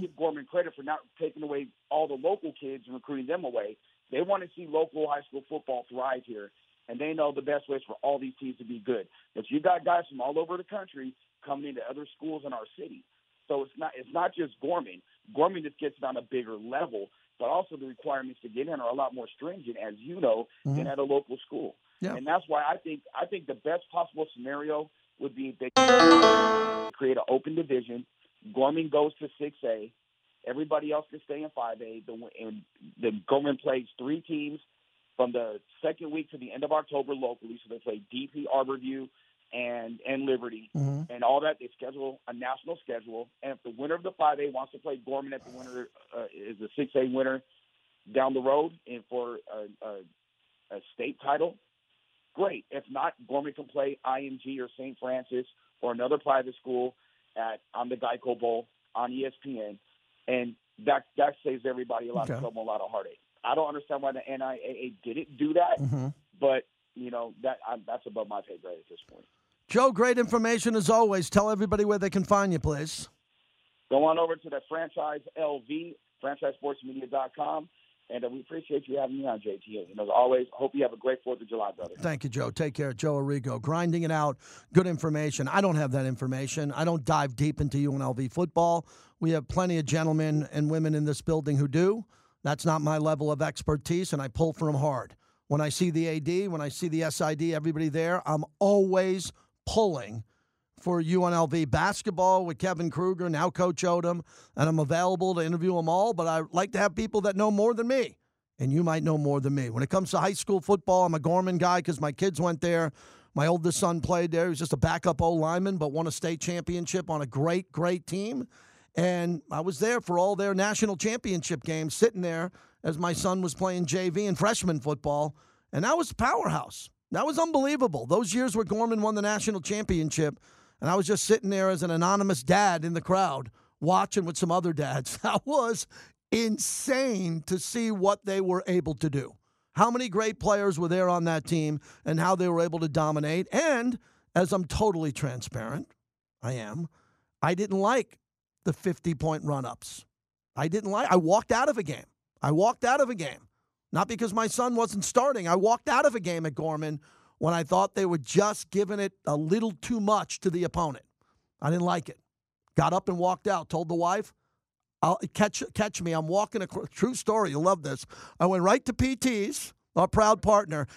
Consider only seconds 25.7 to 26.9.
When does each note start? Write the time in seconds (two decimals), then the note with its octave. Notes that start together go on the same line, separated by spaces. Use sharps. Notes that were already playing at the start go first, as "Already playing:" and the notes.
25.77 C4
25.88 B3
26.00 E3
26.11 D4
26.23 A3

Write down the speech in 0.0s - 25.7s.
give Gorman credit for not taking away all the local kids and recruiting them away. They want to see local high school football thrive here, and they know the best ways for all these teams to be good. But you got guys from all over the country coming into other schools in our city. So it's not it's not just Gorman. Gorman just gets it on a bigger level, but also the requirements to get in are a lot more stringent, as you know, than mm-hmm. at a local school. Yeah. And that's why I think I think the best possible scenario would be if they